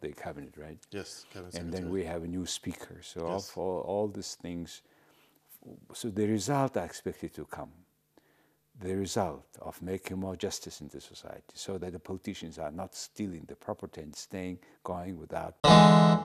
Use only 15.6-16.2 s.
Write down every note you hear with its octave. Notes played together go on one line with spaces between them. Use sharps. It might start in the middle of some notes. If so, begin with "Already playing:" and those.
D3 E3 G#3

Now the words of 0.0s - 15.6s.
the cabinet, right? Yes, Cabinet secretary. and then we have a new speaker. So Yes. of all, all these things, so the result I expected to come, the result of making more justice in the society, so that the politicians are not stealing the property and staying going without